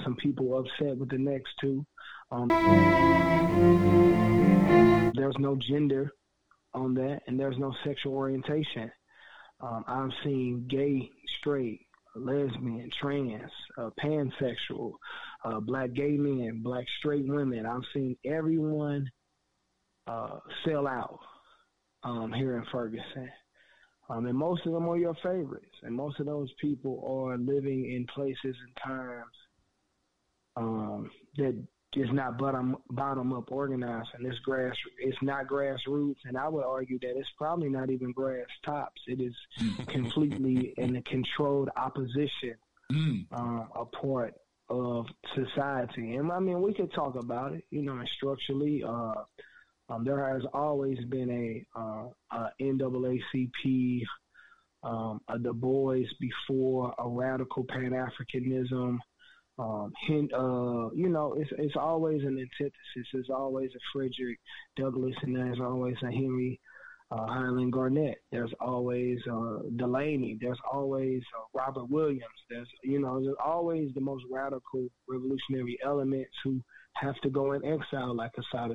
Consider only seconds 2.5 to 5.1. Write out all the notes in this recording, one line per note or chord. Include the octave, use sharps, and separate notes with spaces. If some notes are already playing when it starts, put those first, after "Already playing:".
Already playing: E4
G2 D3 F3
F2 C#3 F3
F2 E3
G2 D3 F3 F4
G2 D3 F3
A2 F3
G2 D3 F3
A2 E3 F4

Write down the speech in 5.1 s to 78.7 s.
there's no gender on that, and there's no sexual orientation. Um, I've seen gay, straight, lesbian, trans, uh, pansexual, uh, black gay men, black straight women. I've seen everyone uh, sell out um, here in Ferguson. Um, and most of them are your favorites. And most of those people are living in places and times um, that is not bottom bottom up organized and it's grass it's not grassroots and I would argue that it's probably not even grass tops. It is completely in a controlled opposition mm. um, a part of society. And I mean we could talk about it, you know, and structurally, uh, um, there has always been a, uh, a NAACP, um, a Du Bois before a radical Pan Africanism um, hint, you know, it's it's always an antithesis. It's always a Frederick Douglass, and there's always a Henry uh, Highland Garnet. There's always uh, Delany. There's always uh, Robert Williams. There's you know there's always the most radical revolutionary elements who have to go in exile like Assata